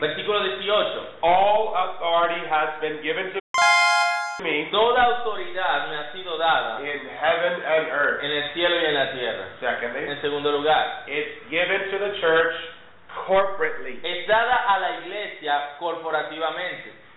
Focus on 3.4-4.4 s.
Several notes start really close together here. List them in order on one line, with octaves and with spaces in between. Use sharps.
C6 F5 G#5